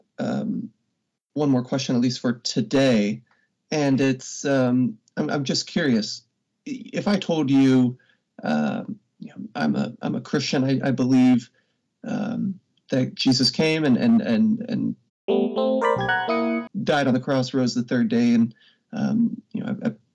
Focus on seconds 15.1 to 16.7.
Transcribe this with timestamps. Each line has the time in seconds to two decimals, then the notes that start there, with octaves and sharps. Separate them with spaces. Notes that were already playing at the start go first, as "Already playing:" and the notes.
15.28 G3 A3 B3
15.56 A3 C4
15.81 A#4 C5 D5 B5
15.96 B1 G4 G#6
16.08 F#5 A#5 F#6 G#6
16.28 A#3 E4 D#6 C#7